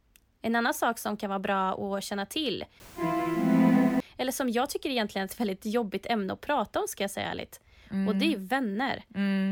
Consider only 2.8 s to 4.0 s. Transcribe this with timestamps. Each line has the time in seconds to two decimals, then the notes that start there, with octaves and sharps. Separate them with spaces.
2.99 E3 E4 F4
3.35 F3 G#3 A3 B3 C4 E4